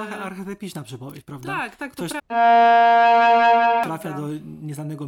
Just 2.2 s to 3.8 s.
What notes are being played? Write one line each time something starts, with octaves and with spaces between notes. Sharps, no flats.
A#3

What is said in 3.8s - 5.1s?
trafia do nieznanego